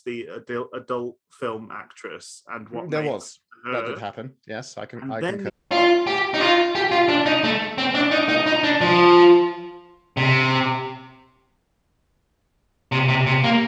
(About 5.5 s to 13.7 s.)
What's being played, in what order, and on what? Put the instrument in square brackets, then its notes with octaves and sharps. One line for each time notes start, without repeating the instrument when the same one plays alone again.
[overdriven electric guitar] F4
G4
D#4
F4
G4
F4
D4
D#4
A3
C4
D4
D#4
D#4
D#4
D4
F3
C3
C3
C3
C3
A#3